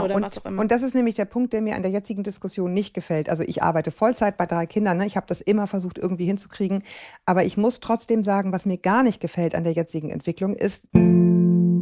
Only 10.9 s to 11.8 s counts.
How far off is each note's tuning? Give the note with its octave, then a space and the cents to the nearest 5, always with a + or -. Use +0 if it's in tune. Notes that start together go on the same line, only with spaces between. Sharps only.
F3 +5 A3 +0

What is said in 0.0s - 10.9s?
oder und, was auch immer. Und das ist nämlich der Punkt, der mir an der jetzigen Diskussion nicht gefällt. Also ich arbeite Vollzeit bei drei Kindern, ne? ich habe das immer versucht irgendwie hinzukriegen, aber ich muss trotzdem sagen, was mir gar nicht gefällt an der jetzigen Entwicklung, ist,